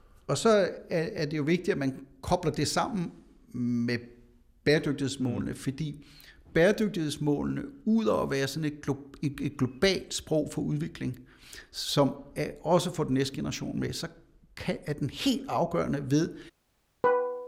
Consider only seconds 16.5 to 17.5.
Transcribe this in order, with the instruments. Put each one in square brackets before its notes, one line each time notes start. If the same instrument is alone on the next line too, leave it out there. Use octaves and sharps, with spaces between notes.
[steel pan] B4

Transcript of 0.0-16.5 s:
Og så er, er det jo vigtigt, at man kobler det sammen med bæredygtighedsmålene, mm. fordi bæredygtighedsmålene, ud over at være sådan et, glo- et, et globalt sprog for udvikling, som er også for den næste generation med, så kan, er den helt afgørende ved,